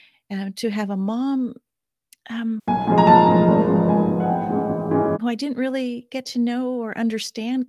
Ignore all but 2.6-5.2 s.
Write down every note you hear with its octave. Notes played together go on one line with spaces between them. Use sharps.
B1 G#5
A2 F3 G#3 G#5
A#5
B1 A5
A2 F3 G#3
G#1
G#2 F3 G#3 B3
G#1 G#5
G#2 F3 G#3 B3
F#5
A1 G5
G#2 E3 G#3 C#4
A1
G#2 E3 G#3 C#4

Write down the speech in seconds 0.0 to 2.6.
To have a mom um,